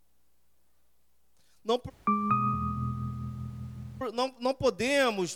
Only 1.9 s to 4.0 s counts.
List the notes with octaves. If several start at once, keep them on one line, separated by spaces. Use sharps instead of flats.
G#3 D6
B2 D#6
E2
B2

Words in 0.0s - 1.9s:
Não,